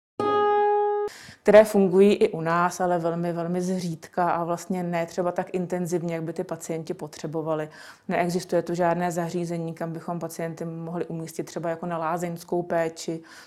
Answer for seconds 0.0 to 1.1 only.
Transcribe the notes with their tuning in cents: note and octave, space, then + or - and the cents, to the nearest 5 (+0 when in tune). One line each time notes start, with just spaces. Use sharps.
G#4 -5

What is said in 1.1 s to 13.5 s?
které fungují i u nás, ale velmi, velmi zřídka a vlastně ne třeba tak intenzivně, jak by ty pacienti potřebovali. Neexistuje tu žádné zařízení, kam bychom pacienty mohli umístit třeba jako na lázeňskou péči.